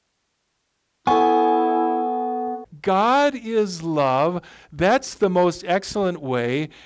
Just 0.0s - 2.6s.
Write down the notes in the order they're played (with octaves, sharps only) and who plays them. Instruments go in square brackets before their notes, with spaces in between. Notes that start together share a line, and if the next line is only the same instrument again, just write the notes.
[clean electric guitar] B3 [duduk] E4 [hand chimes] A4 C#6 [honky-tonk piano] G#5